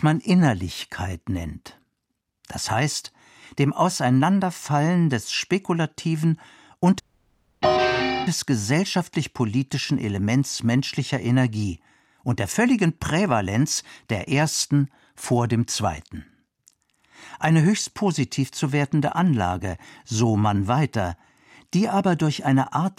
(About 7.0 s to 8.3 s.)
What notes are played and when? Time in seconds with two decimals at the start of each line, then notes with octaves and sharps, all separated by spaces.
7.63 D2 C4 D#5 F#5 C6
7.78 G4 E5
7.99 C4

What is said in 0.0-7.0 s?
man Innerlichkeit nennt. Das heißt, dem Auseinanderfallen des spekulativen und